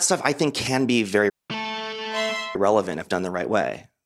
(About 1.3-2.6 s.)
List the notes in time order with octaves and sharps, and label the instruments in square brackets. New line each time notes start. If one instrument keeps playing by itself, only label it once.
[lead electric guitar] A3 A4
[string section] E5 C6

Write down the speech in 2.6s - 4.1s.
relevant if done the right way.